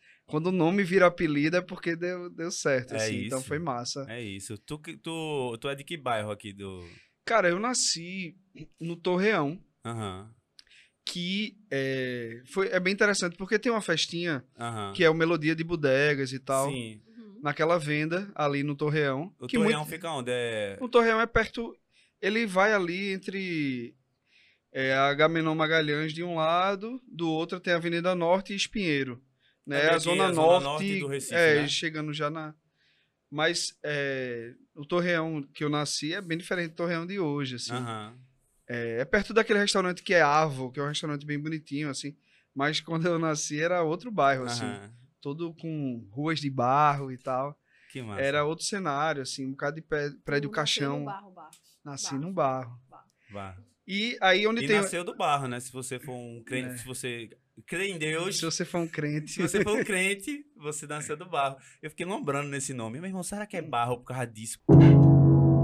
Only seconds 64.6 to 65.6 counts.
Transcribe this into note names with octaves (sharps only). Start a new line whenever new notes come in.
F#1 E2 C#3 E3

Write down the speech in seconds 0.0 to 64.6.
quando o nome vira apelido é porque deu, deu certo, É assim, então isso. foi massa. É isso. Tu, tu, tu é de que bairro aqui do. Cara, eu nasci no Torreão, Aham. que é, foi, é bem interessante, porque tem uma festinha Aham. que é o Melodia de Bodegas e tal, Sim. Uhum. naquela venda ali no Torreão. O que Torreão muito- fica onde? É... O Torreão é perto, ele vai ali entre é, a Agamenon Magalhães de um lado, do outro tem a Avenida Norte e Espinheiro. É Né? meio a Zona a Zona Norte, Norte do Recife, é, né? chegando já na... Mas é, o Torreão que eu nasci é bem diferente do Torreão de hoje, assim. Aham. É, é perto daquele restaurante que é Avo, que é um restaurante bem bonitinho, assim. Mas quando eu nasci era outro bairro, assim. Todo com ruas de barro e tal. Que massa. Era outro cenário, assim, um bocado de pé- prédio caixão. no Barro, Barros. Nasci Barro. num barro. Vá. E aí onde E tem. nasceu do barro, né? Se você for um crente, É. se você crê em Deus. Se você for um crente. Se você for um crente, você nasceu do barro. Eu fiquei lembrando nesse nome. Meu irmão, será que é barro por causa disso?